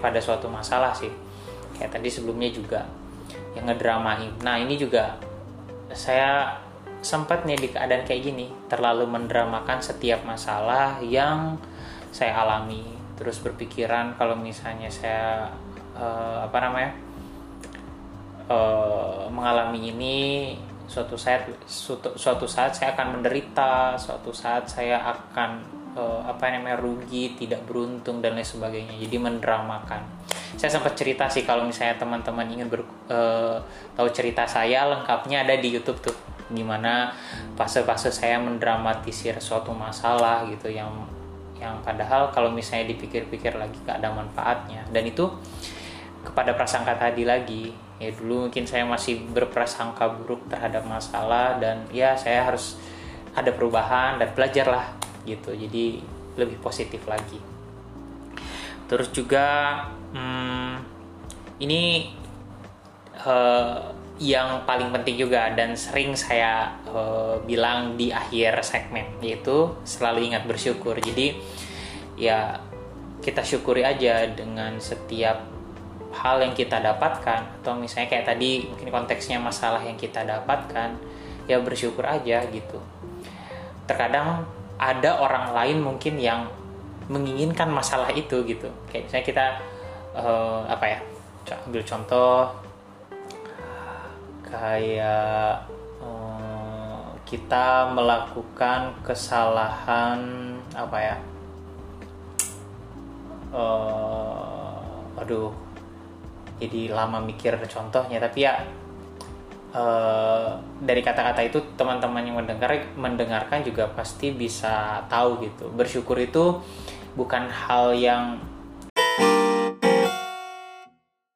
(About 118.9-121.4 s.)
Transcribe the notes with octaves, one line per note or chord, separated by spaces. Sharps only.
E4 A4 B4 A#5
G3 A#3 D4 D#4 F4 D5
F3 G3 A#3 C#4
F#4 F5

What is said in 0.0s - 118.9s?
pada suatu masalah sih. Kayak tadi sebelumnya juga yang ngedramain. Nah ini juga saya sempat nih di keadaan kayak gini terlalu mendramakan setiap masalah yang saya alami. Terus berpikiran kalau misalnya saya uh, apa namanya uh, mengalami ini suatu saat suatu, suatu saat saya akan menderita suatu saat saya akan uh, apa namanya rugi tidak beruntung dan lain sebagainya. Jadi mendramakan. Saya sempat cerita sih kalau misalnya teman-teman ingin ber, uh, tahu cerita saya lengkapnya ada di YouTube tuh. Gimana fase-fase saya mendramatisir suatu masalah gitu yang yang padahal kalau misalnya dipikir-pikir lagi gak ada manfaatnya. Dan itu kepada prasangka tadi lagi. Ya dulu mungkin saya masih berprasangka buruk terhadap masalah dan ya saya harus ada perubahan dan belajarlah gitu jadi lebih positif lagi terus juga hmm, ini uh, yang paling penting juga dan sering saya uh, bilang di akhir segmen yaitu selalu ingat bersyukur. Jadi ya kita syukuri aja dengan setiap hal yang kita dapatkan atau misalnya kayak tadi mungkin konteksnya masalah yang kita dapatkan ya bersyukur aja gitu. Terkadang ada orang lain mungkin yang menginginkan masalah itu gitu. Kayak misalnya kita uh, apa ya? Ambil contoh kayak um, kita melakukan kesalahan apa ya uh, aduh jadi lama mikir contohnya tapi ya uh, dari kata-kata itu teman-teman yang mendengar mendengarkan juga pasti bisa tahu gitu. Bersyukur itu bukan hal yang